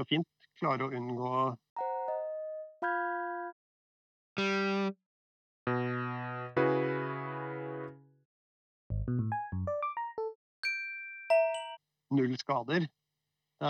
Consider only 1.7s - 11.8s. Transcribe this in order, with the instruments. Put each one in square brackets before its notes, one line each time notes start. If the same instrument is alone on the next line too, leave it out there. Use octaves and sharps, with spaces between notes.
[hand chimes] C5 F#5 A#5
D#5
F4 F5 B5 F6 G6 G#6
[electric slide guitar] G3
[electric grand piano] B2
C#3 E4 F#4 G#4 B4
[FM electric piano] G#1
B2
A2
G#5
F#2
D5
D6
A#5
A4
[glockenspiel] G6 D7
[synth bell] E5 [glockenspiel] A#5
[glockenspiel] F#7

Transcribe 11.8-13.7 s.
null skader. Det